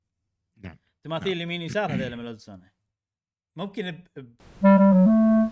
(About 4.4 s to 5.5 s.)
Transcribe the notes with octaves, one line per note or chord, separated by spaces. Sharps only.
G3
G3
F#3
A3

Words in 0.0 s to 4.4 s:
نعم. تماثيل اليمين يسار هذول ميلود زوناي ممكن